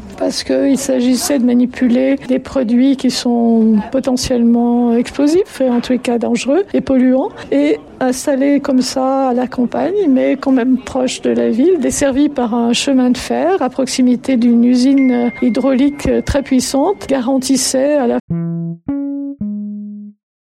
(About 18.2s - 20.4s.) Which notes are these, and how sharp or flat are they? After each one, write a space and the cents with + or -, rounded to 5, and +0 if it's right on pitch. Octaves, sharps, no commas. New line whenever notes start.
E3 +30
C#4 +20
G#3 -5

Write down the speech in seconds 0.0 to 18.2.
parce qu'il s'agissait de manipuler des produits qui sont potentiellement explosifs et en tous les cas dangereux et polluants. Et installé comme ça à la campagne, mais quand même proche de la ville, desservi par un chemin de fer à proximité d'une usine hydraulique très puissante, garantissait à la